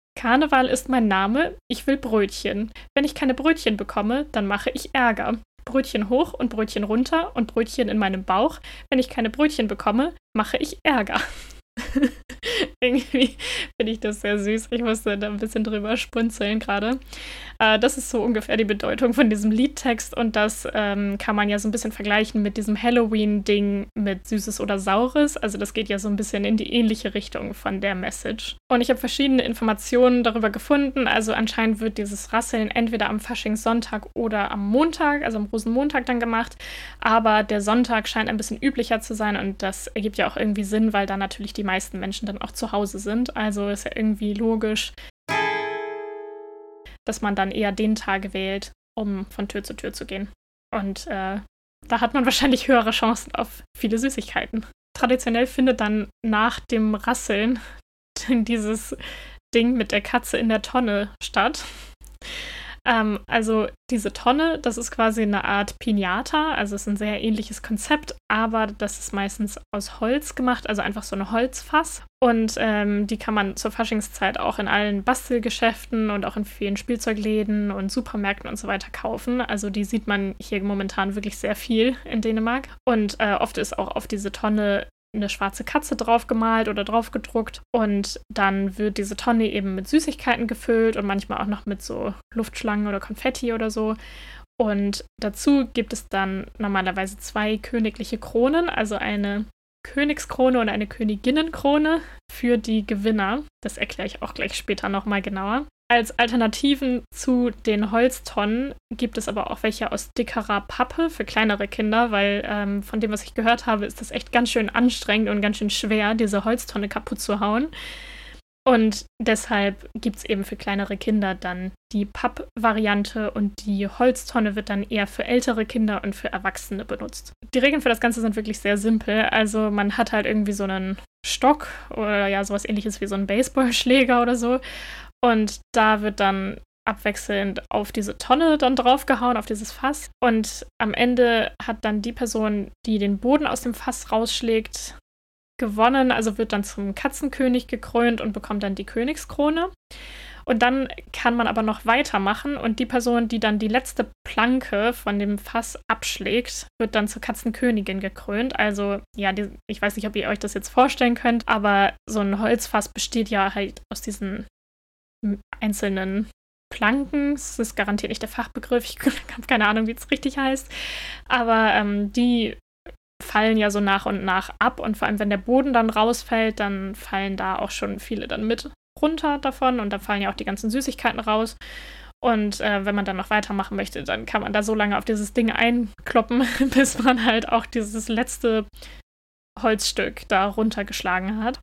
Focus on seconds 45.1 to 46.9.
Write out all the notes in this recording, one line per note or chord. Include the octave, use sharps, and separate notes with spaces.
E4 G#4 A4